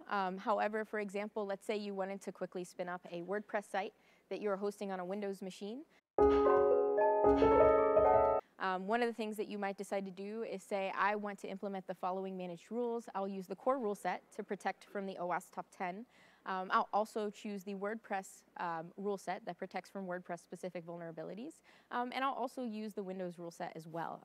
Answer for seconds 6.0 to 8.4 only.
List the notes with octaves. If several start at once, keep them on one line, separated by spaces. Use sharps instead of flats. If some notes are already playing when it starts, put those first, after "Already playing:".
C#4 G#4
F#4 C#5 F#5 B5
B4
D#5 A5
C#4 G#4
A4
E4 B4 C#5 D#5
G#4
D#5
C#5 F#5 A5
E5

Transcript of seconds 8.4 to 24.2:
Um, one of the things that you might decide to do is say, I want to implement the following managed rules. I'll use the core rule set to protect from the OWASP top 10. Um, I'll also choose the WordPress um, rule set that protects from WordPress specific vulnerabilities. Um, and I'll also use the Windows rule set as well.